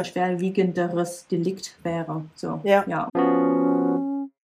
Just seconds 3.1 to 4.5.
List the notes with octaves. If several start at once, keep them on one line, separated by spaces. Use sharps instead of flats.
F3 B3 C#4 F#4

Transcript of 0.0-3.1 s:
ein schwerwiegenderes Delikt wäre. So, ja. ja.